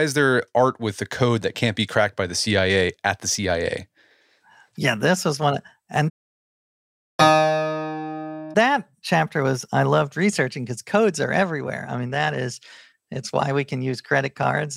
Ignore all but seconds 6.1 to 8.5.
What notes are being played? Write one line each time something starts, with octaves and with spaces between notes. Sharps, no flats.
D#3